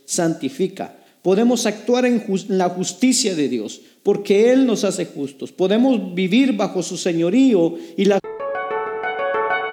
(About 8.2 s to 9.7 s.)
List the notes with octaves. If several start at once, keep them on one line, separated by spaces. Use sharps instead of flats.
A4
C#5
F#5
A4
A4
F#5
C#5
A4
F#5